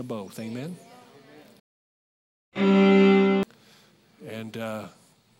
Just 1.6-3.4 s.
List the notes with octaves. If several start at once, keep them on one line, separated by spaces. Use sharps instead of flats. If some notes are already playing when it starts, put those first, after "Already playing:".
G3 C4 D4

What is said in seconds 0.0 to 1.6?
of both. Amen.